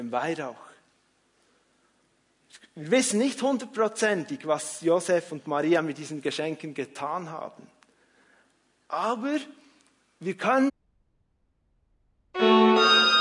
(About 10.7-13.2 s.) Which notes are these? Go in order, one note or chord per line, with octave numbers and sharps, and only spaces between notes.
A3 F#4
D#6 F6 G6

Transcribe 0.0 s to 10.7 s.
dem Weihrauch? Wir wissen nicht hundertprozentig, was Josef und Maria mit diesen Geschenken getan haben. Aber wir können